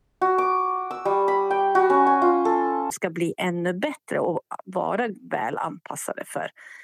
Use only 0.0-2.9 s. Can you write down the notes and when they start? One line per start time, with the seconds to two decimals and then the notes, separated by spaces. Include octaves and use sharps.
0.21 F#4
0.38 D6
0.91 E6
1.05 G3
1.28 B5
1.51 G5
1.75 F#4
1.90 C#4
2.07 G#5
2.22 F4
2.45 A4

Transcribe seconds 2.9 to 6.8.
ska bli ännu bättre och vara väl anpassade för,